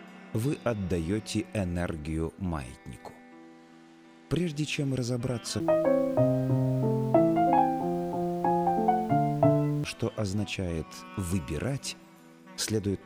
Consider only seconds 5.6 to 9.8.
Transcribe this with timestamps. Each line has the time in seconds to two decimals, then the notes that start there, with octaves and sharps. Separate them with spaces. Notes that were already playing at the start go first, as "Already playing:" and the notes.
Already playing: E3
5.68 D#5
5.84 C4 C#5
6.17 C3 D#5
6.49 C3
6.82 A3
7.14 E3 E5
7.36 F5
7.47 C4
7.53 G#5
7.58 G5
7.80 F3
8.13 F3
8.44 F3 G#5
8.67 G5
8.77 A3
8.88 F#5
9.09 D3 F5
9.43 D3 E5